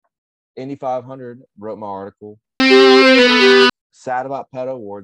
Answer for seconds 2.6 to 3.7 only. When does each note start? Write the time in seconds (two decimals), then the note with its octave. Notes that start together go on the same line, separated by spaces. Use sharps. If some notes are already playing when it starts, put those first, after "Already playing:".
Already playing: C4
2.69 G4
3.03 C5
3.15 B3 B4
3.28 A4
3.40 G4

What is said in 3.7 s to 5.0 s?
Sad about Pato O'Ward.